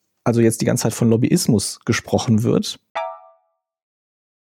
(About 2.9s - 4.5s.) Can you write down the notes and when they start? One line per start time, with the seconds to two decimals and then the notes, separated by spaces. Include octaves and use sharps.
2.95 E5 F#5 G#5 A#5 D6 E6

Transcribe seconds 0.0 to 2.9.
also jetzt die ganze Zeit von Lobbyismus gesprochen wird.